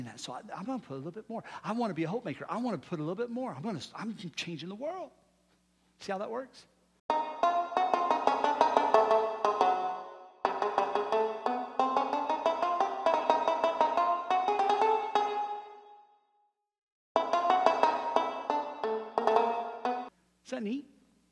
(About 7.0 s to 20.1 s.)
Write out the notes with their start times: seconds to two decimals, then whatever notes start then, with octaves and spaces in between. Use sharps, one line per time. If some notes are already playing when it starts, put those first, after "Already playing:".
7.10 D#4
7.43 F4
7.77 F#4
7.94 F4
8.11 D#4
8.27 C#4
8.44 D4
8.61 D#4
8.77 D4
8.94 A3
9.11 A3
9.45 G#3
9.61 F#3
10.45 G3
10.62 G#3
10.78 G3
10.95 G#3
11.12 A3
11.46 B3
11.79 C4
11.97 C#4
12.13 D4
12.30 D#4
12.46 E4
12.62 F4
12.80 G4
13.06 E4
13.14 D#4
13.30 D#4
13.48 E4
13.64 E4
13.81 D#4
13.97 F4
14.30 F#4
14.48 G#4
14.59 G4
14.69 G#4
14.81 A4
15.15 G#4
17.16 E4
17.33 F4
17.50 F#4
17.66 E4
17.83 D#4
18.16 E4
18.50 D4
18.84 A3
19.18 A#3
19.27 A3
19.36 A#3
19.85 B3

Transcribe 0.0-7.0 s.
that. So I, am going to put a little bit more. I want to be a hope maker. I want to put a little bit more. I'm going to, I'm changing the world. See how that works?